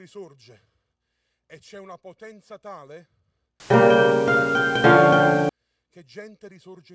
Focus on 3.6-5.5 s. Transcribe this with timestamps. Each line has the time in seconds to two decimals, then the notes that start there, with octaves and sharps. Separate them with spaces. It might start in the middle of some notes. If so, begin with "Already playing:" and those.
3.70 C#3 G3 A#3 G5
3.90 G5
4.28 F5
4.55 G5
4.75 G5
4.84 D3 F3 C#4 F5
5.12 G5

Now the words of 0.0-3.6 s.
risorge e c'è una potenza tale